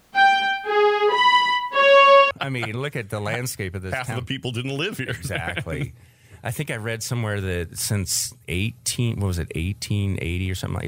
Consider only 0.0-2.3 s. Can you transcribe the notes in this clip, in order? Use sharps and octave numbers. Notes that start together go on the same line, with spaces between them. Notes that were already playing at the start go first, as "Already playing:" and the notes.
G5
G#4
B5
C#5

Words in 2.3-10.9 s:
I mean, look at the landscape of this Half town. the people didn't live here. exactly. I think I read somewhere that since 18, what was it, 1880 or something like